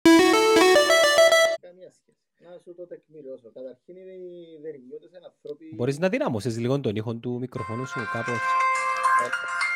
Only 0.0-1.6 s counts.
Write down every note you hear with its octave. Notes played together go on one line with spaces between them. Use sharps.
E4
F#4
A4
E4
F#4
D5
E5
D5
E5
E5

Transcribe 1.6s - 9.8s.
Καμία σχέση. Να σου το τεκμηριώσω. Καταρχήν είναι οι δερνιώτες είναι άνθρωποι... Μπορείς να δυναμώσεις λίγο τον ήχο του μικροφόνου σου κάπως.